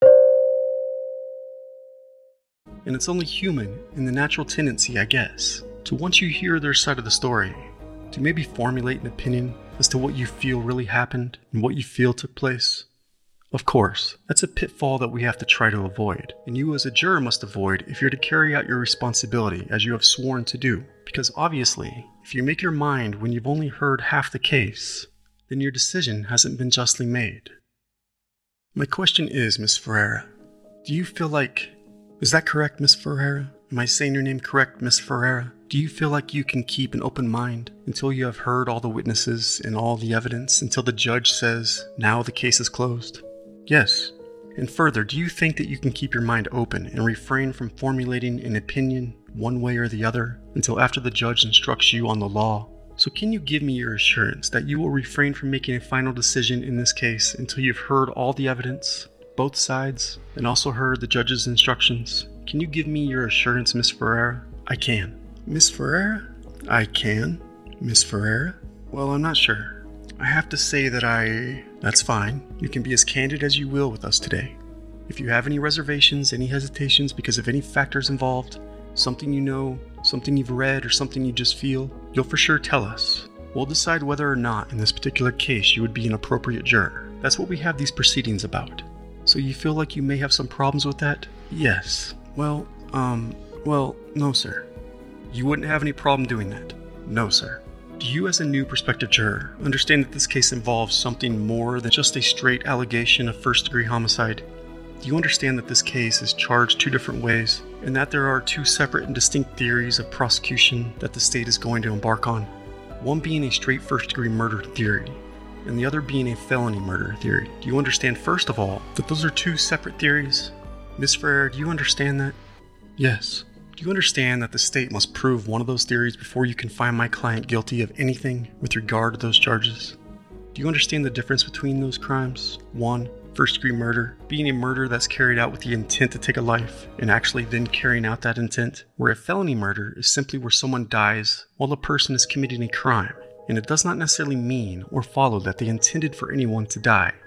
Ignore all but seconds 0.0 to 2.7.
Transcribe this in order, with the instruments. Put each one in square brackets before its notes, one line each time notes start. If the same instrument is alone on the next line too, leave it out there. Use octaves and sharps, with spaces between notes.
[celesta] C5 D5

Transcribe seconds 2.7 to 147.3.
And it's only human and the natural tendency, I guess, to once you hear their side of the story, to maybe formulate an opinion as to what you feel really happened and what you feel took place. Of course, that's a pitfall that we have to try to avoid, and you as a juror must avoid if you're to carry out your responsibility as you have sworn to do. Because obviously, if you make your mind when you've only heard half the case, then your decision hasn't been justly made. My question is, Miss Ferreira, do you feel like. Is that correct, Miss Ferreira? Am I saying your name correct, Miss Ferreira? Do you feel like you can keep an open mind until you have heard all the witnesses and all the evidence, until the judge says, now the case is closed? Yes. And further, do you think that you can keep your mind open and refrain from formulating an opinion one way or the other until after the judge instructs you on the law so, can you give me your assurance that you will refrain from making a final decision in this case until you've heard all the evidence, both sides, and also heard the judge's instructions? Can you give me your assurance, Miss Ferreira? I can. Miss Ferreira? I can. Miss Ferreira? Well, I'm not sure. I have to say that I. That's fine. You can be as candid as you will with us today. If you have any reservations, any hesitations because of any factors involved, something you know, something you've read, or something you just feel, you'll for sure tell us. We'll decide whether or not, in this particular case, you would be an appropriate juror. That's what we have these proceedings about. So you feel like you may have some problems with that? Yes. Well, um, well, no, sir. You wouldn't have any problem doing that? No, sir. Do you, as a new prospective juror, understand that this case involves something more than just a straight allegation of first degree homicide? Do you understand that this case is charged two different ways, and that there are two separate and distinct theories of prosecution that the state is going to embark on? One being a straight first degree murder theory, and the other being a felony murder theory. Do you understand, first of all, that those are two separate theories? Miss Ferrer, do you understand that? Yes. Do you understand that the state must prove one of those theories before you can find my client guilty of anything with regard to those charges? Do you understand the difference between those crimes? One, first degree murder, being a murder that's carried out with the intent to take a life, and actually then carrying out that intent, where a felony murder is simply where someone dies while a person is committing a crime, and it does not necessarily mean or follow that they intended for anyone to die.